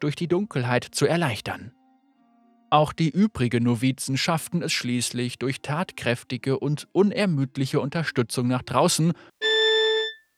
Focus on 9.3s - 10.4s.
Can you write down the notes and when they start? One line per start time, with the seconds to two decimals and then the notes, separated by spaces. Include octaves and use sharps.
9.43 A4 A6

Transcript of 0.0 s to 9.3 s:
durch die Dunkelheit zu erleichtern. Auch die übrigen Novizen schafften es schließlich durch tatkräftige und unermüdliche Unterstützung nach draußen,